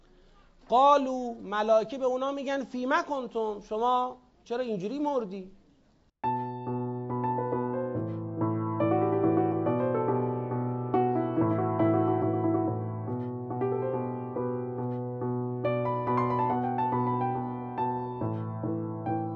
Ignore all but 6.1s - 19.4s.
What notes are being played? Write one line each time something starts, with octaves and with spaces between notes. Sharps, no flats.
B2 A5
B2
B2 B5
A5
B4
B2 B4
C5
A2 E3
A2 E3
A2 E3 D5
F#4
G4
G4
A2 E3 F#4
F#4
F#4
B2 D5
C5
A4
B2 G4
B2
B2 F#4
E4
A2 E3 E4
E4
F#4
A2 E3 E4
F#4
F#4
A2 E3 F#4
F#4
E4
F#4
A2 E3
B2
B2 F#4
G4
A4
C5
B2
B2 B4
B2
B2
B2 D5
B5
B2 B5
C6
B5
A5
B2 F#5
G5
A5
B2 B5
B5
G5
B2
B2 A5
A2 E3
A2 E3
A2 E3 G5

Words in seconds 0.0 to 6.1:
قالو ملائکه به اونا میگن فیما کنتم. شما چرا اینجوری مردی؟